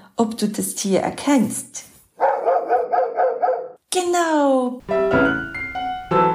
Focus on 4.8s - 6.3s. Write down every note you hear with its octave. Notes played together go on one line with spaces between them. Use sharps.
G3 E5
A1 C#3 B3 E4 E5 F6
F#6
C7
F#5
E3 F#3 A3 C5 A5 E6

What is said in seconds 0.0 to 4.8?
ob du das Tier erkennst. Genau,